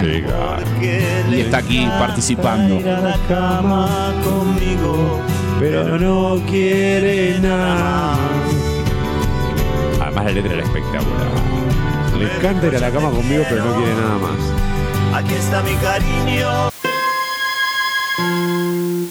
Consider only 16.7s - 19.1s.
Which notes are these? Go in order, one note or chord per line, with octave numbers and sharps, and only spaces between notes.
C5 C6 G#6
F3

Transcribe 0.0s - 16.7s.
Sí, claro. Y está aquí participando. ir a la cama conmigo. Pero no quiere nada. Además la letra era espectacular. Le encanta ir a la cama conmigo, pero no quiere nada más. Aquí está mi cariño.